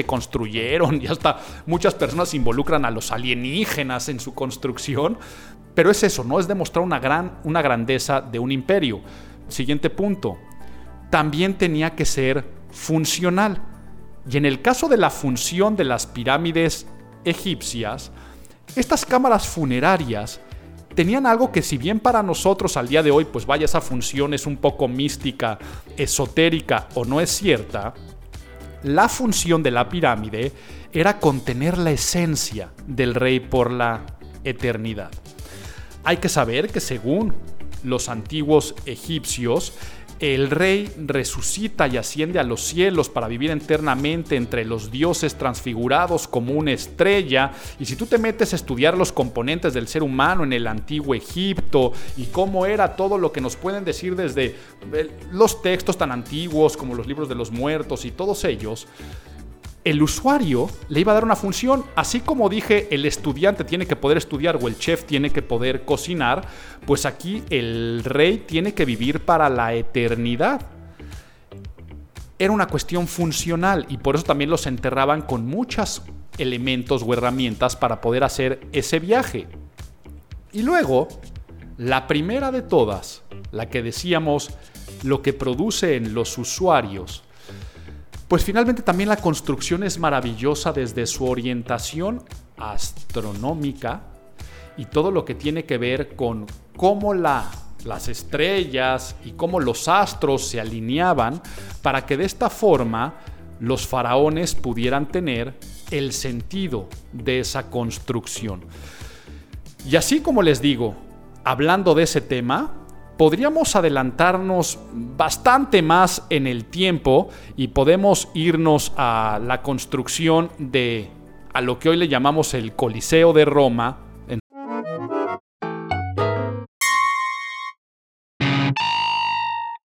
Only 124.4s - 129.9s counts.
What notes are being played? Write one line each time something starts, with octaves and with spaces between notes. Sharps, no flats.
C#4
A#3 D4 A4 B4
E3 D#5
A#2 C#4 F4
D4 E4 G4 G#4 B4 E5
D2 G2 F#4 A#4 E5 F5
E3 A3 G4
F#2 F#5
G#2 E3 A3 G#4 A#4 B4 E5
A#3 C4
C6 C#6 A#6
B1 C#3
A5 A#5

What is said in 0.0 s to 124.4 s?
construyeron y hasta muchas personas involucran a los alienígenas en su construcción, pero es eso, no es demostrar una gran una grandeza de un imperio. Siguiente punto. También tenía que ser funcional. Y en el caso de la función de las pirámides egipcias, estas cámaras funerarias tenían algo que si bien para nosotros al día de hoy, pues vaya, esa función es un poco mística, esotérica o no es cierta, la función de la pirámide era contener la esencia del rey por la eternidad. Hay que saber que según los antiguos egipcios, el rey resucita y asciende a los cielos para vivir eternamente entre los dioses transfigurados como una estrella. Y si tú te metes a estudiar los componentes del ser humano en el antiguo Egipto y cómo era todo lo que nos pueden decir desde eh, los textos tan antiguos como los libros de los muertos y todos ellos, el usuario le iba a dar una función, así como dije, el estudiante tiene que poder estudiar o el chef tiene que poder cocinar, pues aquí el rey tiene que vivir para la eternidad. Era una cuestión funcional y por eso también los enterraban con muchos elementos o herramientas para poder hacer ese viaje. Y luego, la primera de todas, la que decíamos, lo que producen los usuarios, pues finalmente también la construcción es maravillosa desde su orientación astronómica y todo lo que tiene que ver con cómo la, las estrellas y cómo los astros se alineaban para que de esta forma los faraones pudieran tener el sentido de esa construcción. Y así como les digo, hablando de ese tema, podríamos adelantarnos bastante más en el tiempo y podemos irnos a la construcción de a lo que hoy le llamamos el Coliseo de Roma, en